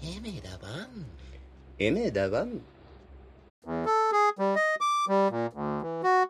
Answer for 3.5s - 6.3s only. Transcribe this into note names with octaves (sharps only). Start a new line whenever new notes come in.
E2
A4
G#4
G3
D#5
D6
G3
A#2
D2
E3
F#4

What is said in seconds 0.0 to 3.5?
Imida one! Imida one!